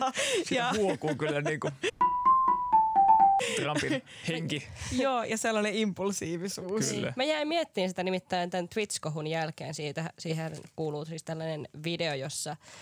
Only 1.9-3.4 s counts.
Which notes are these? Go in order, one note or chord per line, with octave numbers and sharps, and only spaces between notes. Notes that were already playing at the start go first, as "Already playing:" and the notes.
B5
C6
B5
A5
G5
A5
G5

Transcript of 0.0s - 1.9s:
Siitä Ja, huokuu kyllä niin kuin